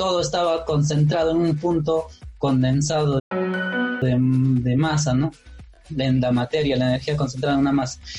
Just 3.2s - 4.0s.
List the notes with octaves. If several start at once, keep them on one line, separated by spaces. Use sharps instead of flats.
F#3
F#6
B3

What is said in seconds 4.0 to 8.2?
de, masa, ¿no? De la materia, la energía concentrada en una masa.